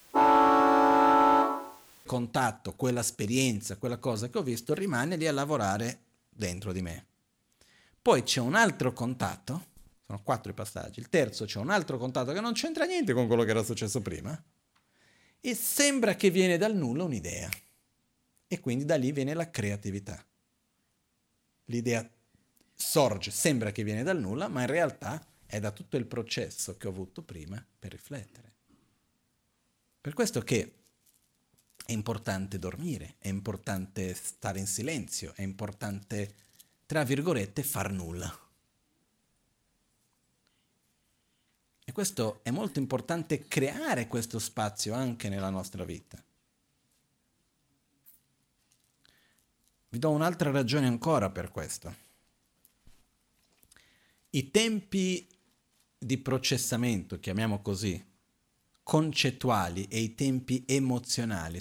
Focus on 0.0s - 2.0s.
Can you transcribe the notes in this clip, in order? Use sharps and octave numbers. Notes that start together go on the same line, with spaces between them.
C#4 D4 E4 F#4 A4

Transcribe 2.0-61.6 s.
contatto, quella esperienza, quella cosa che ho visto rimane lì a lavorare dentro di me. Poi c'è un altro contatto, sono quattro i passaggi, il terzo c'è un altro contatto che non c'entra niente con quello che era successo prima, e sembra che viene dal nulla un'idea. E quindi da lì viene la creatività. L'idea sorge, sembra che viene dal nulla, ma in realtà è da tutto il processo che ho avuto prima per riflettere. Per questo che è importante dormire, è importante stare in silenzio, è importante tra virgolette, far nulla. E questo è molto importante creare questo spazio anche nella nostra vita. Vi do un'altra ragione ancora per questo. I tempi di processamento, chiamiamo così, concettuali e i tempi emozionali